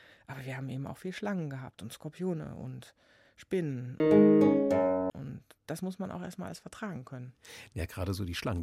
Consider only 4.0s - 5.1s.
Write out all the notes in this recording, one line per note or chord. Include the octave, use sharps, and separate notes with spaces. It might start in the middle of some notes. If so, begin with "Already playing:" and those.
Already playing: D#3
G#3
C#4
F#2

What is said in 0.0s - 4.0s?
aber wir haben eben auch viel Schlangen gehabt und Skorpione und Spinnen.